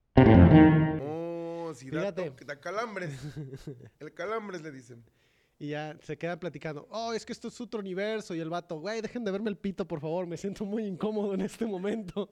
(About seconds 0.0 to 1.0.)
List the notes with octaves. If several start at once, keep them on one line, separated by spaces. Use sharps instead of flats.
C3
A2
F2
E3
D#3